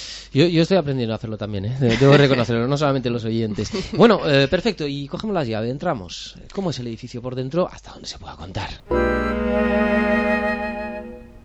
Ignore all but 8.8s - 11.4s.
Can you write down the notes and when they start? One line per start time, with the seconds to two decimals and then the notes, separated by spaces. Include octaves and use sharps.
8.90 B1 G#3 A#3 D4 F4 G4 B4 E6
9.52 D#5 G#5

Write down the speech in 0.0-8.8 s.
Yo, yo estoy aprendiendo a hacerlo también, ¿eh? debo reconocerlo, no solamente los oyentes. Bueno, eh, perfecto, y cogemos las llaves, entramos. ¿Cómo es el edificio por dentro? ¿Hasta dónde se pueda contar?